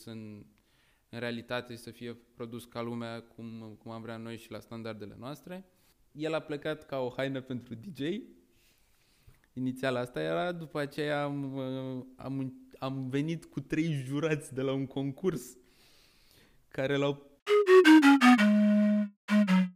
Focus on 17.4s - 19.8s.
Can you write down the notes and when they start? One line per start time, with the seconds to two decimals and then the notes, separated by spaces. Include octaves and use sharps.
17.48 G#4
17.67 F#4
17.85 D#4
18.02 C#4
18.21 B3
18.38 G#3
19.29 G#3
19.48 F#3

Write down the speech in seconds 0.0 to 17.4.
în, în realitate și să fie produs ca lumea cum, cum am vrea noi și la standardele noastre. El a plecat ca o haină pentru DJ. Inițial asta era, după aceea am, uh, am, am venit cu trei jurați de la un concurs care l-au